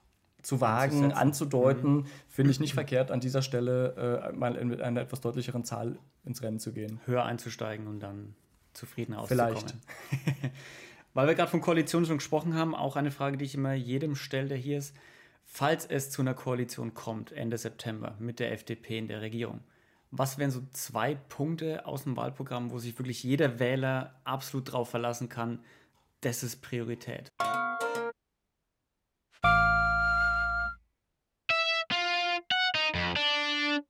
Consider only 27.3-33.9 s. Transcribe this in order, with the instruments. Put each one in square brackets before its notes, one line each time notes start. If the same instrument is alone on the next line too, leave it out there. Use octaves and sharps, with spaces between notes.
[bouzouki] A2 F#5 [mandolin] F5 [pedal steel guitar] C#6
[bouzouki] B3
[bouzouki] A#3 D4 C5 [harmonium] A#4
[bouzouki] A#3
[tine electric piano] A1 F5 D6 [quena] F6
[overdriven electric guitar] E5
F4
F#5
D#4
F2
D4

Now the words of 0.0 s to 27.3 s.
zu wagen, anzudeuten, mhm. finde ich nicht verkehrt, an dieser Stelle äh, mal mit einer etwas deutlicheren Zahl ins Rennen zu gehen. Höher einzusteigen und dann zufriedener auszukommen. Vielleicht. Weil wir gerade von Koalition schon gesprochen haben, auch eine Frage, die ich immer jedem stelle, der hier ist falls es zu einer Koalition kommt, Ende September, mit der FDP in der Regierung, was wären so zwei Punkte aus dem Wahlprogramm, wo sich wirklich jeder Wähler absolut drauf verlassen kann, das ist Priorität.